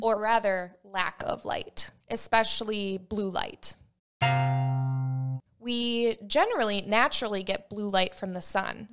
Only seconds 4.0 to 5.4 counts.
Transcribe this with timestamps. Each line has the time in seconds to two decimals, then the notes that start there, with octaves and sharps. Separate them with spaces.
4.22 C3 F5 A#5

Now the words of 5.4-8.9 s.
We generally naturally get blue light from the sun.